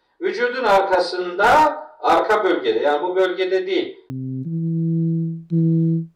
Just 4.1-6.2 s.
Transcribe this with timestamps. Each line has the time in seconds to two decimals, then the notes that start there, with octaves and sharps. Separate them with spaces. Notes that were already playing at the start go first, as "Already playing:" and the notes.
Already playing: C3
4.45 E3
5.52 E3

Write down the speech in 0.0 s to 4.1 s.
Vücudun arkasında arka bölgede yani bu bölgede değil,